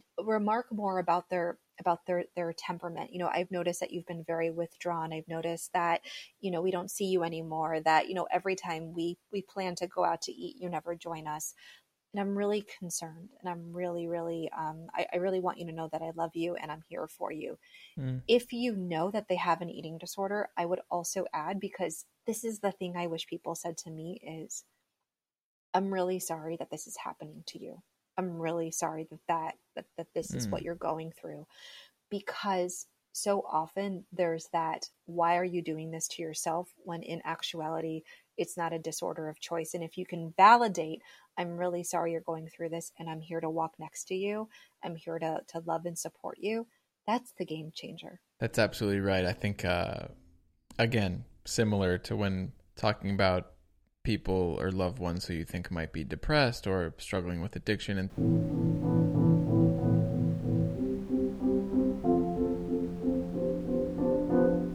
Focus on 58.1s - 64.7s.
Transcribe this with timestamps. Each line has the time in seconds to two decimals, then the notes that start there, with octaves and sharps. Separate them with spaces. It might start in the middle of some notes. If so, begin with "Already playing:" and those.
58.17 A2 E3 B3 D4
58.50 A2 E3 B3 D4
58.82 A2 E3 B3 D4
59.14 A2 E3 B3 D4
59.46 A2 E3 B3
59.78 A2 E3 B3
60.11 A2 E3 B3
60.43 A2 E3 B3
60.75 G3 C4 G4
61.07 G3 C4 G4
61.40 G3 C4 G4
61.72 G3 C4 G4
62.04 F3 C4 F4 A4
62.36 F3 C4 F4 A4
62.68 F3 C4 F4 A4
63.00 F3 C4 F4 A4
63.32 F3 B3 D4 G4 C5
63.65 F3 B3 D4 G4 C5
63.96 F3 B3 D4 G4 C5
64.29 F3 B3 D4 G4 C5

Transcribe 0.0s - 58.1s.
remark more about their about their their temperament. You know, I've noticed that you've been very withdrawn. I've noticed that, you know, we don't see you anymore. That, you know, every time we we plan to go out to eat, you never join us. And I'm really concerned and I'm really, really um, I, I really want you to know that I love you and I'm here for you. Mm. If you know that they have an eating disorder, I would also add because this is the thing I wish people said to me is I'm really sorry that this is happening to you. I'm really sorry that that that, that this is what mm. you're going through. Because so often there's that why are you doing this to yourself? when in actuality it's not a disorder of choice. And if you can validate i'm really sorry you're going through this and i'm here to walk next to you. I'm here to to love and support you that's the game changer. That's absolutely right. I think uh again similar to when talking about people or loved ones who you think might be depressed or struggling with addiction and